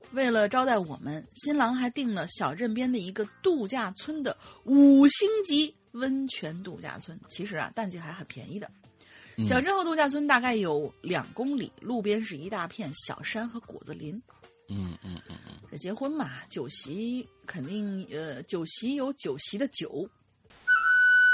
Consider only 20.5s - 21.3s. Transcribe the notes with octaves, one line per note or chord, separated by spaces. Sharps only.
F#6
E6
F#6